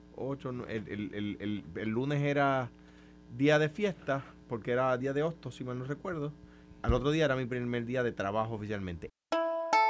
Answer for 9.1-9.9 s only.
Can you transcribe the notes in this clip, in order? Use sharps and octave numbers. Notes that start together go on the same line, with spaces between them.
E4
A4